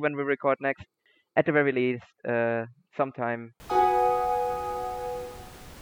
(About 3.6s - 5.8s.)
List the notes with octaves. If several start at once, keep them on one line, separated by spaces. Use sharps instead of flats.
F#4 B4 F#5 G#5 D#6